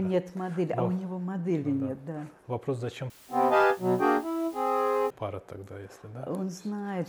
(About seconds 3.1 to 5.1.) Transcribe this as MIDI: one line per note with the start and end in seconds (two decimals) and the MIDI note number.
3.31 3.48 48
3.31 3.48 59
3.31 3.48 60
3.51 3.70 67
3.51 3.70 71
3.51 3.70 75
3.51 3.70 77
3.51 3.70 80
3.51 3.70 81
3.80 3.94 47
3.80 3.94 54
4.00 4.17 58
4.00 4.17 62
4.00 4.17 66
4.00 4.17 68
4.00 4.17 79
4.23 4.47 64
4.54 5.06 60
4.54 5.06 68